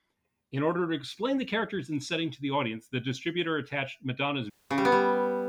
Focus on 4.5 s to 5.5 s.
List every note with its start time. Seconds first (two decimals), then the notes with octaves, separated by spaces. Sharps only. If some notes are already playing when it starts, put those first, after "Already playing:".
4.70 C#3
4.78 G3
4.85 B3
4.92 G3